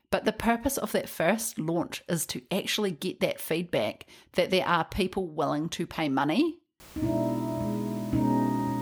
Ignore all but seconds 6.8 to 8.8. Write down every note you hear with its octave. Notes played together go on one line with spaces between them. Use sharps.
D#4
B2 G#3 D4 E4
B2 G#3
B2 G#3 C#4 D#4
B2